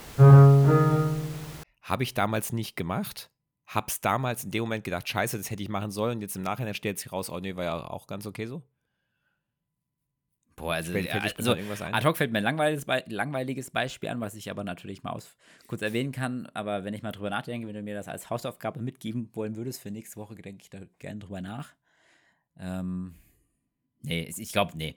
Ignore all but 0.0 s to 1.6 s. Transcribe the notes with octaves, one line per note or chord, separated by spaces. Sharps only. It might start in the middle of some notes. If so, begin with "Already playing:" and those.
C#3
D#3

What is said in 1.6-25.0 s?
habe ich damals nicht gemacht, hab's damals in dem Moment gedacht, scheiße, das hätte ich machen sollen, jetzt im Nachhinein stellt sich raus, oh nee, war ja auch ganz okay so. Boah, also, Fällt- fällt spontan also ad hoc fällt mir ein langweiliges, Be langweiliges Beispiel an, was ich aber natürlich mal aus, kurz erwähnen kann. Aber wenn ich mal drüber nachdenke, wenn du mir das als Hausaufgabe mitgeben wollen würdest für nächste Woche, denke ich da gerne drüber nach. Ähm, nee, ich glaube, nee.